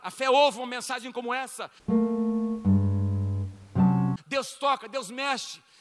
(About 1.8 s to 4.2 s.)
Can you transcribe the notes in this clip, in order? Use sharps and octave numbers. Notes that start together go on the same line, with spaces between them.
A3 A#3
G2 G#3
C3 F#3 C#4 G5 A5